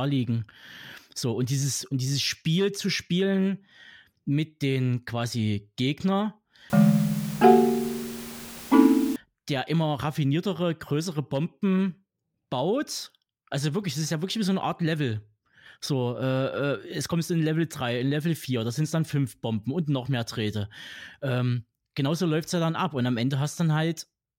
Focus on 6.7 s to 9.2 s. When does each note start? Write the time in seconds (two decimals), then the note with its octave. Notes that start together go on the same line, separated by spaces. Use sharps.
6.73 D3 E3 G#3 A3
7.41 A#3 F#4 G4 A4 F5 F#5
8.71 A#3 C4 C#4 D#4 E4 A4